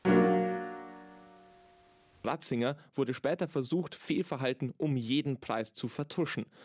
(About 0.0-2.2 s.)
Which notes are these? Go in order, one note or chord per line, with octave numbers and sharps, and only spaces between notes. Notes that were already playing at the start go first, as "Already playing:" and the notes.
F#3 A#3 D4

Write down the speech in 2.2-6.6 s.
Ratzinger wurde später versucht, Fehlverhalten um jeden Preis zu vertuschen.